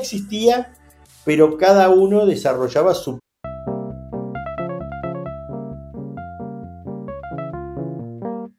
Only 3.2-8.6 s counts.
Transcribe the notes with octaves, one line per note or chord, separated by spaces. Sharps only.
C2 E5
C3 G3 A#3
C2
C3 G3 A#3
C#2 F5
E5
C#3 F3 E5
C#5
C#2 E5
F5
C#3 F3 E5
C#5
C#2 E5
C#3 G3 A#3
C#2
C#3 G3 A#3
F2 F5
C#3 G3 A#3
F2
C#3 G3 A#3
C#2 C#5
F5
C#3 E3
E5
C#2 F4
C#3 E3
A#2
G3 A#3